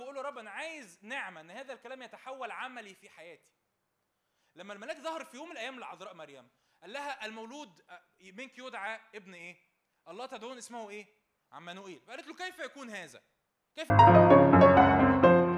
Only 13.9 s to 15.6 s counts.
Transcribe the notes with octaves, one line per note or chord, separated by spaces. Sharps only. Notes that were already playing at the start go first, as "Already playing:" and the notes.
Already playing: G#1
A#5
F3
D#5
C#3 C#5
F#2
C#5
C#2 F#5
C4
F3 C5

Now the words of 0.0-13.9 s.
وقول له رب أنا عايز نعمة إن هذا الكلام يتحول عملي في حياتي. لما الملاك ظهر في يوم من الأيام لعذراء مريم قال لها المولود منك يدعى ابن إيه؟ الله تدعون اسمه إيه؟ عمانوئيل فقالت له كيف يكون هذا؟ كيف